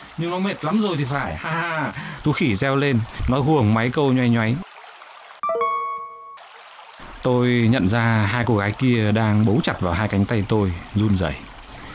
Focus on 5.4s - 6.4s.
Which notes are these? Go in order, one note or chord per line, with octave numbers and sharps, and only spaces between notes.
D6
E5
A#4
C#6